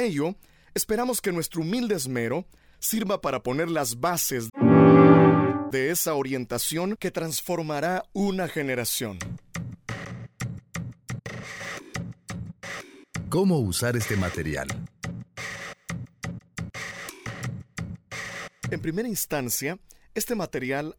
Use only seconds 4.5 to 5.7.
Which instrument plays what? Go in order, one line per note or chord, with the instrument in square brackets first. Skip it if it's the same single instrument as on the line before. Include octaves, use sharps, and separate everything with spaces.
[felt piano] G2 A#2 [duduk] E3 [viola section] C#4 D4 G4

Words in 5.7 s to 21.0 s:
de esa orientación que transformará una generación. ¿Cómo usar este material? En primera instancia, este material